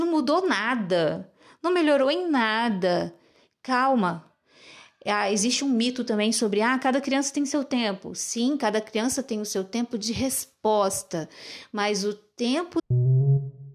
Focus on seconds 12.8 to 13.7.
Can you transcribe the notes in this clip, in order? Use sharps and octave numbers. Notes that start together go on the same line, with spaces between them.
B2
C3
C#3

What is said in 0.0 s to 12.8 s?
não mudou nada, não melhorou em nada. Calma, ah, existe um mito também sobre ah, cada criança tem seu tempo. Sim, cada criança tem o seu tempo de resposta, mas o tempo